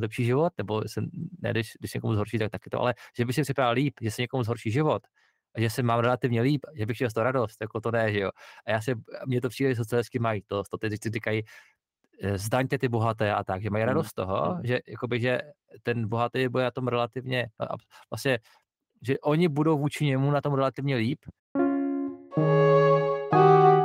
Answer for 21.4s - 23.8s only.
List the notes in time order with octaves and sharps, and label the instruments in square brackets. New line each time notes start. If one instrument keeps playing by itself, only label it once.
[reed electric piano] C#4 F4
[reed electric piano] D#3 [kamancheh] G#4 C#5
[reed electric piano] D#3 G#5 D#6 [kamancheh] F#4 G4